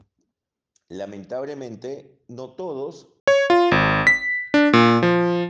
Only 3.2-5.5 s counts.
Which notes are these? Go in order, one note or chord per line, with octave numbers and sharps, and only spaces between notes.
C#5
F4
G#1
B6
D4
A#2
F3